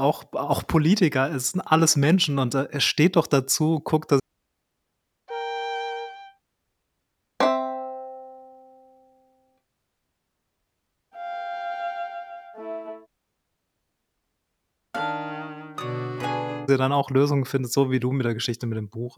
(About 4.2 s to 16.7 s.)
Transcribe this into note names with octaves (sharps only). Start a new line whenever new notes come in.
A#4 G5
C4 E5
F5 G5
A3 E4
D#3 D4 F5
B2 D3 D4 F#4 C#5 D5 D#6
B2 D3 D4 G#4 B4 G#5